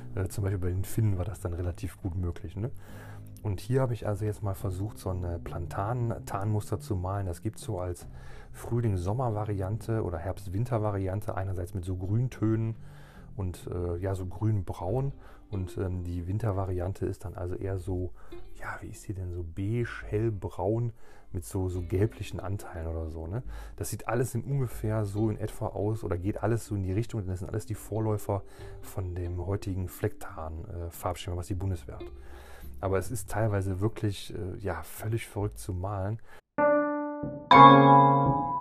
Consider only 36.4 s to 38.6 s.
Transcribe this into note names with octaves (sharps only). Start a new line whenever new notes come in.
D4
C#3 A#3 C4 F5 G#5 B5 C#6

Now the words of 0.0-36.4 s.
Äh, zum Beispiel bei den Finnen war das dann relativ gut möglich. Ne? Und hier habe ich also jetzt mal versucht, so ein Plantan-Tarnmuster zu malen. Das gibt es so als Frühling-Sommer-Variante oder Herbst-Winter-Variante. Einerseits mit so Grüntönen und äh, ja, so grün-braun. Und ähm, die Wintervariante ist dann also eher so, ja, wie ist die denn, so beige, hellbraun mit so, so gelblichen Anteilen oder so. Ne? Das sieht alles in ungefähr so in etwa aus oder geht alles so in die Richtung, denn das sind alles die Vorläufer von dem heutigen Flecktarn-Farbschema, äh, was die Bundeswehr hat. Aber es ist teilweise wirklich äh, ja, völlig verrückt zu malen.